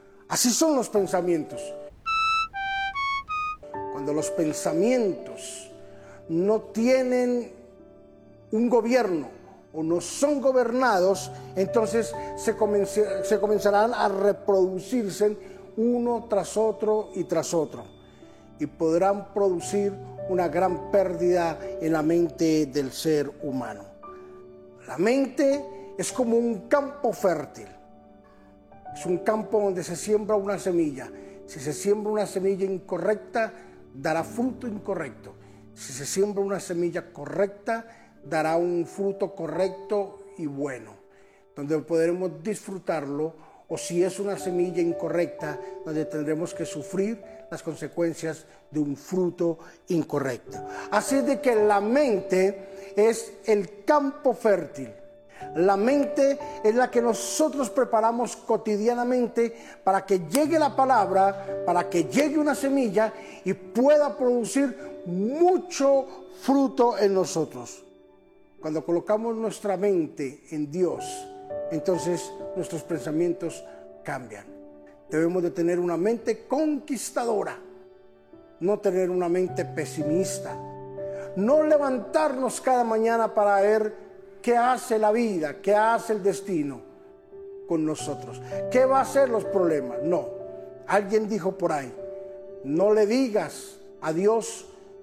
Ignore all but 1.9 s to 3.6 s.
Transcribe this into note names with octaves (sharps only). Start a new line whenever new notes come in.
E6
G5
C#6
D#6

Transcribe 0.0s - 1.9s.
Así son los pensamientos.